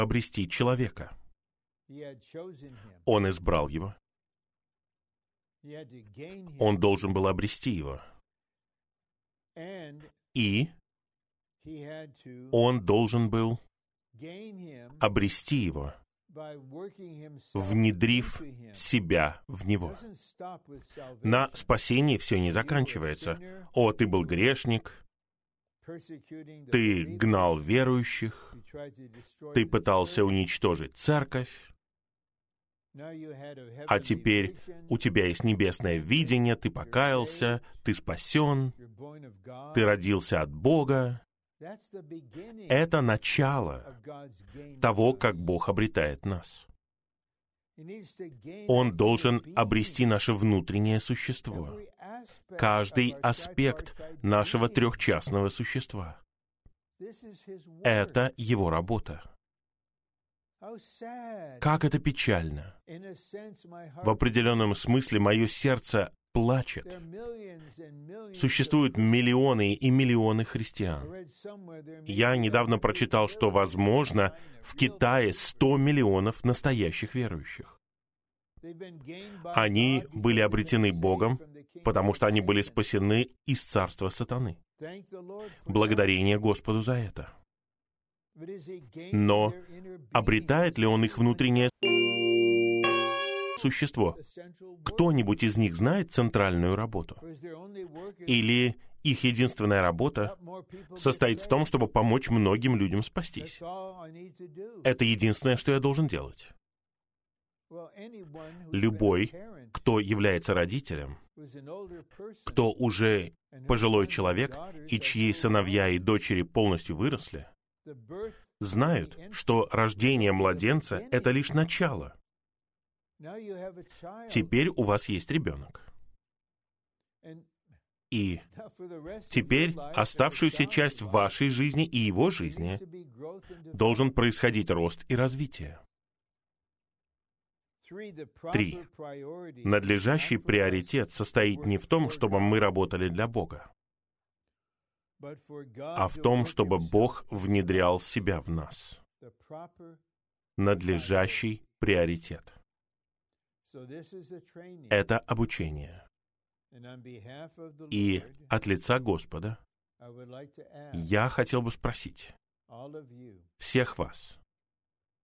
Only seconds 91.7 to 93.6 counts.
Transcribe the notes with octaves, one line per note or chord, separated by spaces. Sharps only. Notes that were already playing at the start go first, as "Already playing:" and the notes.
A#2 G3 F4 D7 F7
G4 C#5 G5